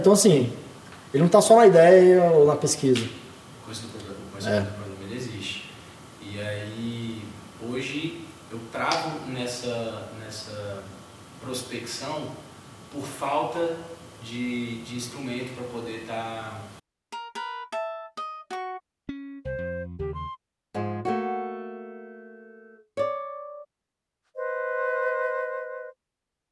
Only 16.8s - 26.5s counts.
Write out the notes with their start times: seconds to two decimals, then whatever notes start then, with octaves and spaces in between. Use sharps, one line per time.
17.12 A#4
17.35 A#4 B4
17.72 E5 A5
18.17 D#5
18.51 F#4 C#6
19.09 C#4
19.45 C2 C5
19.58 F2
19.99 D#2 C#3 G4
20.14 C6
20.74 G#2 F3 G#3
21.05 A3 A#3 F#4
22.97 C#5 D5
24.37 B4 C5 D#5